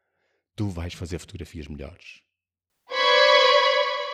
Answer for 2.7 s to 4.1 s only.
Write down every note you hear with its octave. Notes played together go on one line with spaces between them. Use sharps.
B4 C5 D5 B5 C#6 G#6